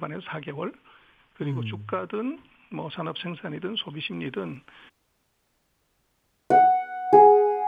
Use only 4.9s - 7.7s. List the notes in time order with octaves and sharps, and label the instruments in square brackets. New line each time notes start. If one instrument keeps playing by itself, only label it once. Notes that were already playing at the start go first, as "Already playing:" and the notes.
[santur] F#5
G#4